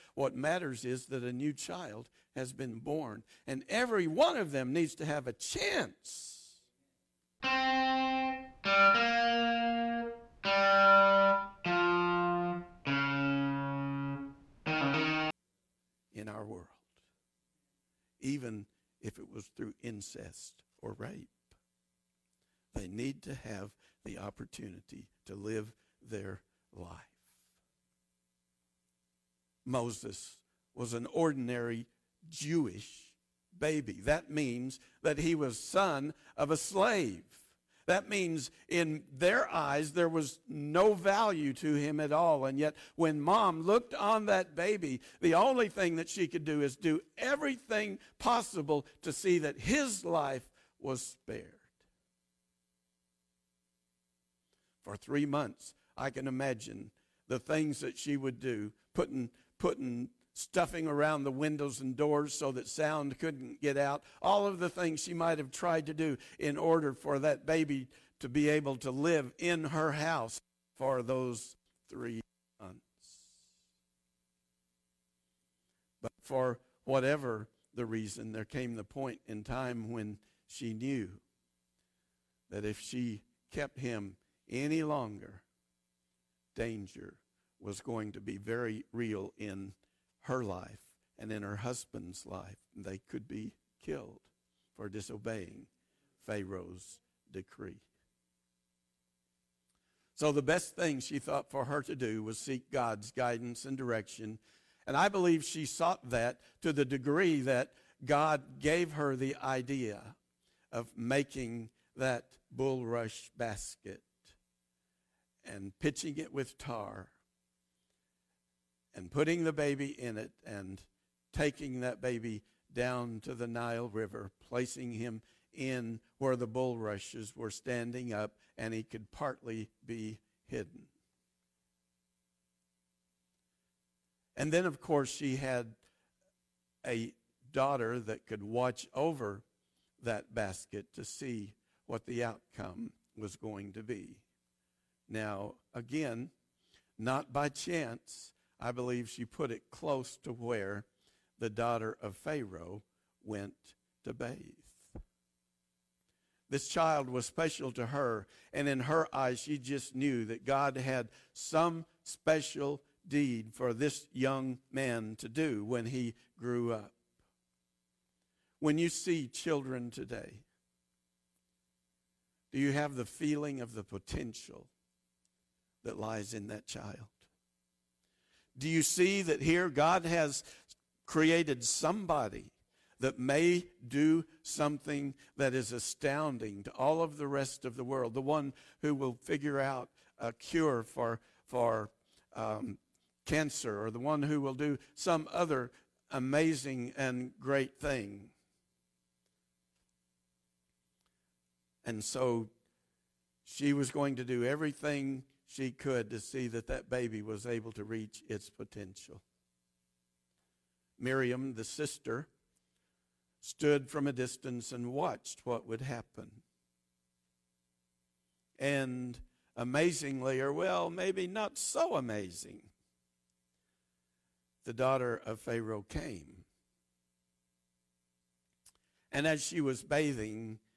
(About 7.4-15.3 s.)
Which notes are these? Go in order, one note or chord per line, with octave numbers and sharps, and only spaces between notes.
C4
G3
A#3
G3
F3
C#3
D#3
C#3
D#3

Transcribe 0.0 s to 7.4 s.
What matters is that a new child has been born. And every one of them needs to have a chance